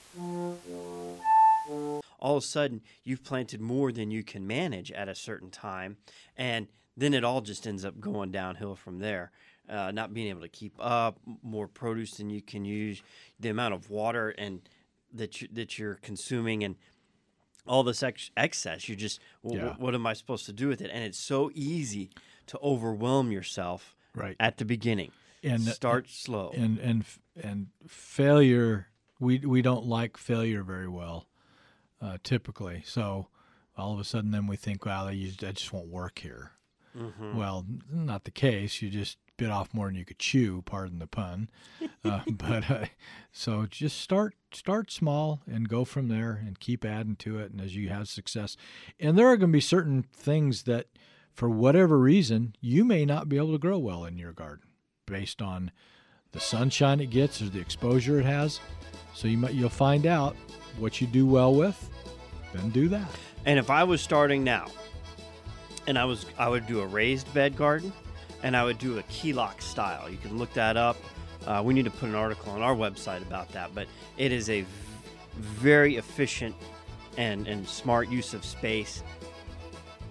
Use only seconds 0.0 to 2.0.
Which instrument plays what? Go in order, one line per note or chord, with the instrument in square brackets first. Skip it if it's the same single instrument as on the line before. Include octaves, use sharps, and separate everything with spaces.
[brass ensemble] F3
F2
A5
D3